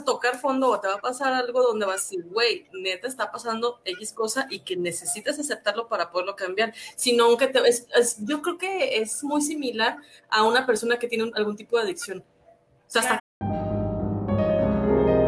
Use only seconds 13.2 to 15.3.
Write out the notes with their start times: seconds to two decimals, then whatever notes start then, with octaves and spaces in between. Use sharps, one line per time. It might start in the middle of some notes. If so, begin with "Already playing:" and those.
13.41 G#1 G2 F3 G5
13.50 D#5
13.61 D#5
13.70 G#1 G2 F3
13.99 G#1 G2 F3
14.28 G#1 G2 F3 C#5
14.38 D#5
14.49 C#5
14.58 C#2 C3 F3
14.83 G#4
14.88 C#2 C3 F3 A#4
14.98 C5
15.07 D#5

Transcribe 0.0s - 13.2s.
a tocar fondo o te va a pasar algo donde vas a decir, güey, neta está pasando X cosa y que necesitas aceptarlo para poderlo cambiar. Sino aunque te, es, yo creo que es muy similar a una persona que tiene algún tipo de adicción. O sea, hasta